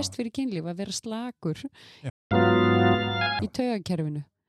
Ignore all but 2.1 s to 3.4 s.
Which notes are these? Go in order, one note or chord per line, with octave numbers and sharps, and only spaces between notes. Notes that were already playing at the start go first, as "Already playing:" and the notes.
G#2 F#3 B3 F4 F5
G#5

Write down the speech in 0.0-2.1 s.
best fyrir kynlíf að vera slakur Já.